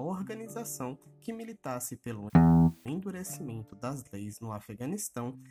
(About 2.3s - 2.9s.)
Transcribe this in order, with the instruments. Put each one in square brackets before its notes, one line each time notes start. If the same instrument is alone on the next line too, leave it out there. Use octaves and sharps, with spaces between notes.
[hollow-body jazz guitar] E2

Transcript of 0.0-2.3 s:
organização que militasse pelo